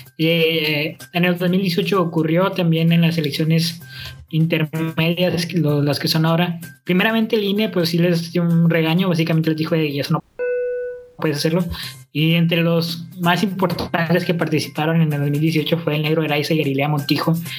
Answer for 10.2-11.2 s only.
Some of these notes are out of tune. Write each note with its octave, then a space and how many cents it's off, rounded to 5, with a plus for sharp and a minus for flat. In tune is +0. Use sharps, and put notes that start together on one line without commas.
B4 -5